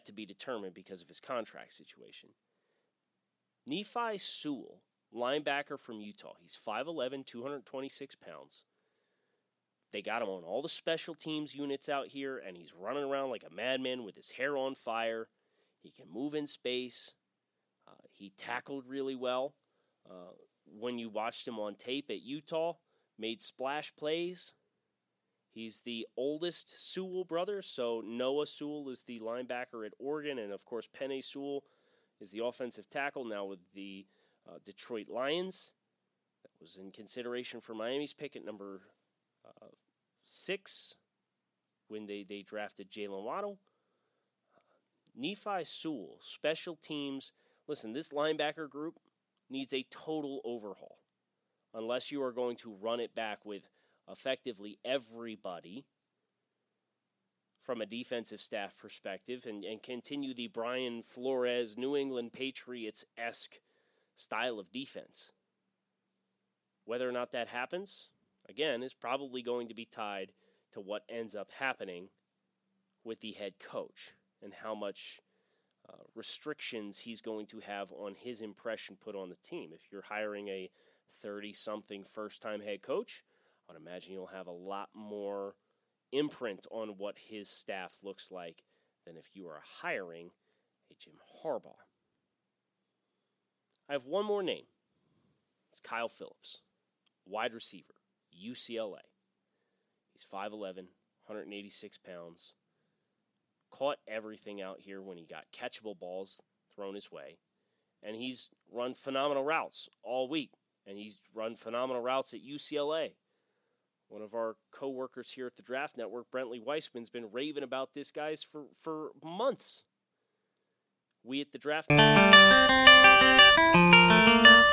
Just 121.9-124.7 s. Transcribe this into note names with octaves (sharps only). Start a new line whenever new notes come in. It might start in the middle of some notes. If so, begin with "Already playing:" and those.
Already playing: D3
A3
G3
D5
C4
C4
D5
G4
C4
D5
E4
F3
A#4
A3
A#3
D5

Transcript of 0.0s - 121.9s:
to be determined because of his contract situation. Nephi Sewell, linebacker from Utah, he's 5'11, 226 pounds. They got him on all the special teams units out here, and he's running around like a madman with his hair on fire. He can move in space. Uh, he tackled really well. Uh, when you watched him on tape at Utah, made splash plays. He's the oldest Sewell brother, so Noah Sewell is the linebacker at Oregon, and of course Penei Sewell is the offensive tackle now with the uh, Detroit Lions. That was in consideration for Miami's pick at number uh, six when they, they drafted Jaylen Waddle. Nephi Sewell, special teams. Listen, this linebacker group needs a total overhaul unless you are going to run it back with effectively everybody from a defensive staff perspective and, and continue the Brian Flores New England Patriots esque style of defense. Whether or not that happens, again, is probably going to be tied to what ends up happening with the head coach and how much uh, restrictions he's going to have on his impression put on the team. If you're hiring a 30 something first time head coach, I would imagine you'll have a lot more imprint on what his staff looks like than if you are hiring a Jim Harbaugh. I have one more name. It's Kyle Phillips, wide receiver, UCLA. He's 5'11, 186 pounds. Caught everything out here when he got catchable balls thrown his way. And he's run phenomenal routes all week. And he's run phenomenal routes at UCLA. One of our coworkers here at the Draft Network, Brentley Weissman's been raving about this guy for, for months. We at the Draft